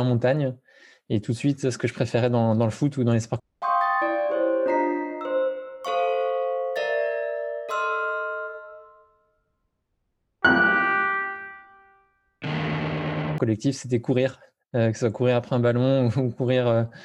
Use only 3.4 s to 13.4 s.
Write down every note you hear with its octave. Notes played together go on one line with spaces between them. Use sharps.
F5 G5 C6 C#6 D#6 G6
G5 A6
E4 D5 D7
G4 C5 C#5
D4 F4 D#5 A#5 B6 C7
C5 E6
A4 C5 F5 C#6
A#4 D5 E5 A6
A4 D#5 C6 E6 F6
G4 F#6
D3 D#3 G#3 A#3